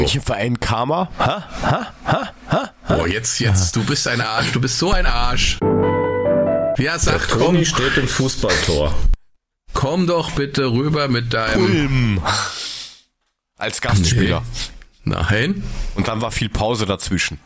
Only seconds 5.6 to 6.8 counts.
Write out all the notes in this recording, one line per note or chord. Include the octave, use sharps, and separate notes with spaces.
G1 G2 E3 B3 A4
B4
B4
G1 G2 E3 B3 D5
E5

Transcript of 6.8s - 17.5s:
Ja, sag Der Toni steht im Fußballtor. Komm doch bitte rüber mit deinem... Ulm. Als Gastspieler. Nee. Nein. Und dann war viel Pause dazwischen.